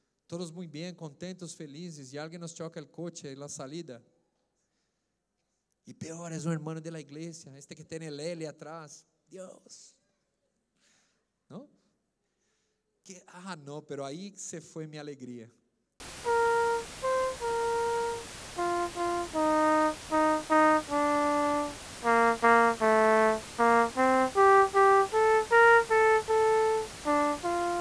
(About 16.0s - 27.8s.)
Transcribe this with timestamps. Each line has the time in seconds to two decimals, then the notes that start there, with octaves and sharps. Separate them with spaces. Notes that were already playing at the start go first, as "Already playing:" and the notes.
16.26 A#4
17.03 C5
17.42 A#4
18.58 F4
18.97 F4
19.35 D#4
20.12 D#4
20.50 D#4
20.89 D4
22.05 A#3
22.43 A#3
22.81 A3
23.59 A#3
23.97 C4
24.36 G4
24.75 G4
25.13 A4
25.52 A#4
25.90 A4
26.29 A4
27.06 D4
27.44 F4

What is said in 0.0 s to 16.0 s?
todos muito bem, contentos, felizes, e alguém nos choca o coche na salida. E pior, é um irmão da igreja, este que tem el atrás. Deus. Não? Que, ah, não, pero aí se foi minha alegria.